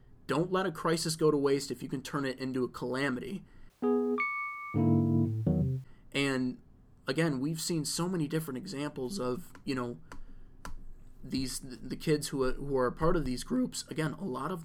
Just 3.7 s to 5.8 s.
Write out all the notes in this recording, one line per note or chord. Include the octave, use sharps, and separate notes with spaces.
B3 G#4
D6 C#7
G#2 D3 A#3 E4
A2
E2 D#3 F#3
C3